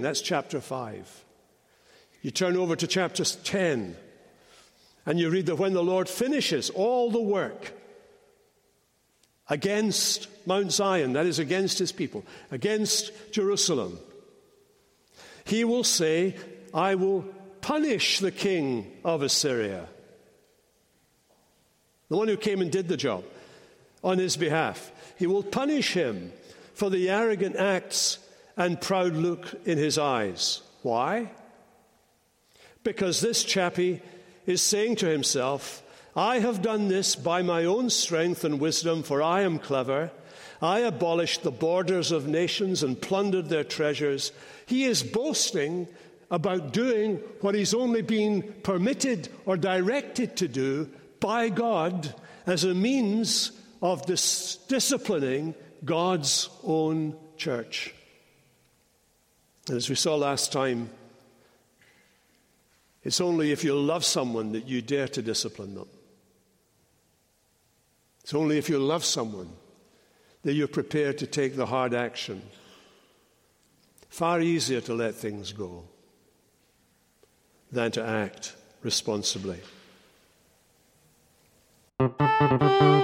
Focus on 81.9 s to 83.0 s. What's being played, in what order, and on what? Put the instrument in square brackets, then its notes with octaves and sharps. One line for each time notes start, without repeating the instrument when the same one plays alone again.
[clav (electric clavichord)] C3
[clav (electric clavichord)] D3 [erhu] A4
[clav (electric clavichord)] D3
C3
[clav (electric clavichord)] D3 [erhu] G4
[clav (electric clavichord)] D3